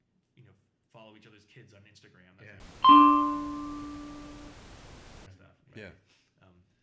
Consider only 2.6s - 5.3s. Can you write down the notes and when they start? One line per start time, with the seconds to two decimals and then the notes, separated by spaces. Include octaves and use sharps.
2.84 D4 C6